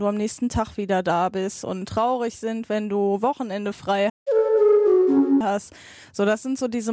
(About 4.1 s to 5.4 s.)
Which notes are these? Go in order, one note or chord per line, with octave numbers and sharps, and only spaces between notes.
C#5
A4
G#4
F#4
C#4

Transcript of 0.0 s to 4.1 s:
du am nächsten Tag wieder da bist und traurig sind, wenn du Wochenende frei